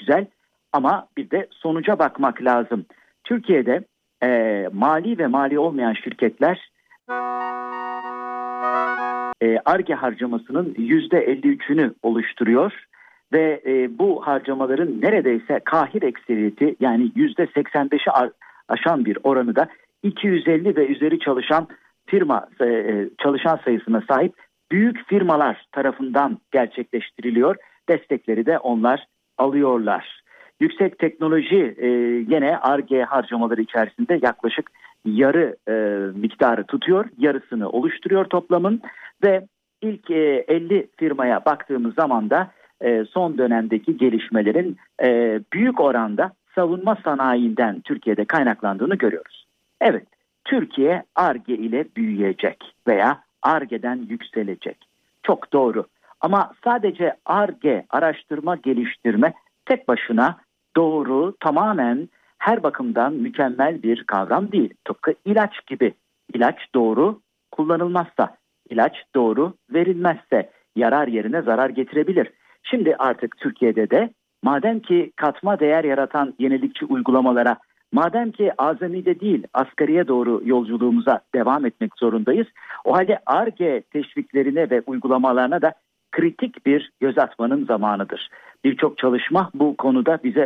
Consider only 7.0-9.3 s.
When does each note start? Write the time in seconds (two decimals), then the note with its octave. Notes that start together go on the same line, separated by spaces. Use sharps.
7.09 B3 F#4 B4
7.40 A#5
7.71 A#5
8.03 B3 F#4
8.62 D#5
8.74 E5
8.86 F#5
8.97 B3 F#4 G#5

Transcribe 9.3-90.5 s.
ARGE e, harcamasının %53'ünü oluşturuyor. Ve e, bu harcamaların neredeyse kahir ekseriyeti yani %85'i aşan bir oranı da 250 ve üzeri çalışan firma e, çalışan sayısına sahip büyük firmalar tarafından gerçekleştiriliyor. Destekleri de onlar alıyorlar. Yüksek teknoloji e, yine ARGE harcamaları içerisinde yaklaşık yarı e, miktarı tutuyor. Yarısını oluşturuyor toplamın ve ilk e, 50 firmaya baktığımız zaman da e, son dönemdeki gelişmelerin e, büyük oranda savunma sanayinden Türkiye'de kaynaklandığını görüyoruz. Evet, Türkiye ARGE ile büyüyecek veya ARGE'den yükselecek. Çok doğru. Ama sadece ARGE, araştırma, geliştirme tek başına doğru, tamamen her bakımdan mükemmel bir kavram değil. Tıpkı ilaç gibi. İlaç doğru kullanılmazsa, ilaç doğru verilmezse yarar yerine zarar getirebilir. Şimdi artık Türkiye'de de madem ki katma değer yaratan yenilikçi uygulamalara Madem ki azamide değil asgariye doğru yolculuğumuza devam etmek zorundayız. O halde ARGE teşviklerine ve uygulamalarına da kritik bir göz atmanın zamanıdır. Birçok çalışma bu konuda bize